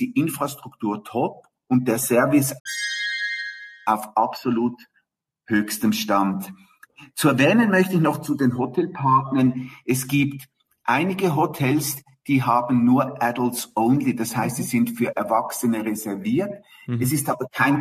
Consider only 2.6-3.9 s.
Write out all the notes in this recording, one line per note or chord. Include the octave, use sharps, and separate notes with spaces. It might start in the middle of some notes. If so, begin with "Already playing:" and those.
G6 G#6 A#6 C7